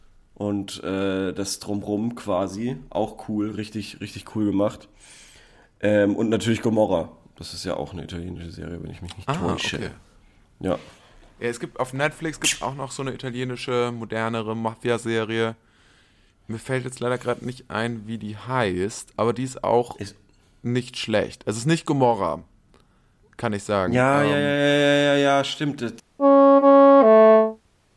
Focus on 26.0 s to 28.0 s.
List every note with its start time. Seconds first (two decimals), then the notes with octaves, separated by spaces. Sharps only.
26.21 C#4
26.62 C#4
27.03 A3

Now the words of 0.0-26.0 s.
und äh, das drumrum quasi. Auch cool, richtig, richtig cool gemacht. Ähm, und natürlich Gomorra. Das ist ja auch eine italienische Serie, wenn ich mich nicht Ah, täusche. okay. Ja. Ja, es gibt auf Netflix gibt auch noch so eine italienische, modernere Mafia-Serie. Mir fällt jetzt leider gerade nicht ein, wie die heißt, aber die ist auch Ist- nicht schlecht. Es ist nicht Gomorra, kann ich sagen. Ja, Ähm, ja, ja, ja, ja, ja, ja, stimmt.